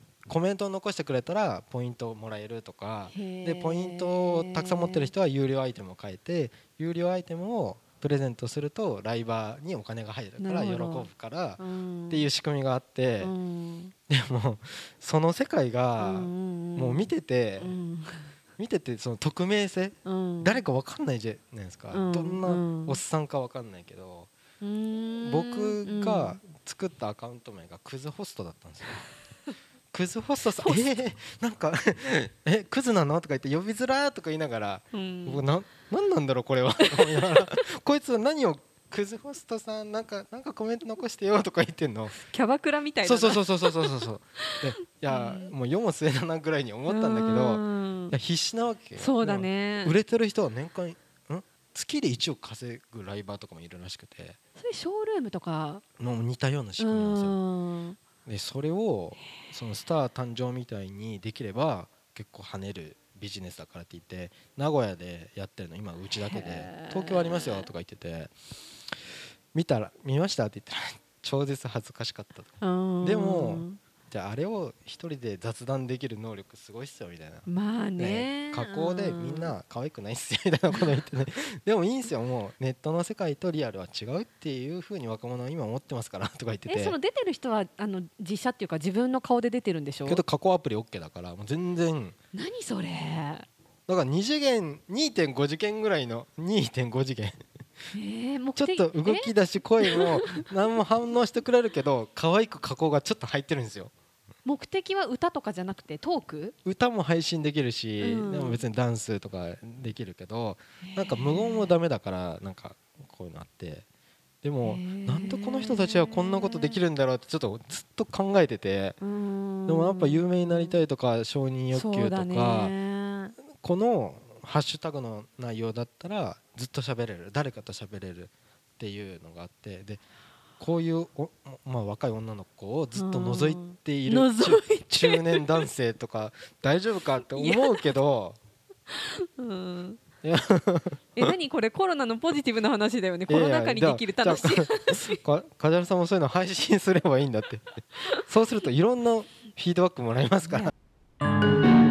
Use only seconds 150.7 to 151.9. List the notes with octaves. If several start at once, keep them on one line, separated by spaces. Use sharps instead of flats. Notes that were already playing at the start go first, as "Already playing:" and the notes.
G#2 D3 D5 G#6
D#3 C#4 G#4
D#2 D3 F3 A3 A#3 F#4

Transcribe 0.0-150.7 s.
コメントを残してくれたらポイントをもらえるとかでポイントをたくさん持ってる人は有料アイテムを変えて有料アイテムをプレゼントするとライバーにお金が入るから喜ぶからうん。っていう仕組みがあってうん。でもその世界がんもう見ててうん。見ててその匿名性うん。誰か分かんないじゃないですか。うんどんなうんおっさんか分かんないけどうん。僕が作ったアカウント名がクズホストだったんですよ。クズホストさん、えー、なんかえクズなの？とか言って呼びづらーとか言いながら、うん。僕ななんなんだろうこれは。こいつは何をクズホストさんなんかなんかコメント残してよとか言ってんの。キャバクラみたいな。そうそうそうそうそうそうそう。でいや、うん。もう世も末だなぐらいに思ったんだけどうん。いや必死なわけそうだね。売れてる人は年間ん？月で1億稼ぐライバーとかもいるらしくて。それショールームとか。もう似たような仕組みなんですよ。うんでそれをそのスター誕生みたいにできれば結構跳ねるビジネスだからって言って名古屋でやってるの今うちだけで。東京ありますよとか言ってて。見たら見ましたって言ったら超絶恥ずかしかったでもじゃああれを一人で雑談できる能力すごいっすよみたいな。まあね。ね加工でみんな可愛くないっすよみたいなこと言ってね。でもいいんすよ。もうネットの世界とリアルは違うっていうふうに若者は今思ってますからとか言ってて。えその出てる人はあの実写っていうか自分の顔で出てるんでしょ？けど加工アプリ OK だからもう全然。何それ？だから2次元2.5次元ぐらいの2.5次元。えー、目ちょっ的と動き出し声も何も反応してくれるけど可愛く加工がちょっと入ってるんですよ。え目的は歌とかじゃなくてトーク？歌も配信できるし、うん。でも別にダンスとかできるけどなんか無言もダメだからなんかこういうのあって。でもなんでこの人たちはこんなことできるんだろうってちょっとずっと考えてて。でもやっぱ有名になりたいとか承認欲求とか、ね。このハッシュタグの内容だったらずっと喋れる。誰かと喋れるっていうのがあって。でこういうお、まあ、若い女の子をずっと覗いている中中年男性とか大丈夫かって思うけど。うん。い やえ何これコロナのポジティブな話だよね。コロナ禍にできる楽しい。じゃあ か梶原さんもそういうの配信すればいいんだって。そうするといろんなフィードバックもらえますから。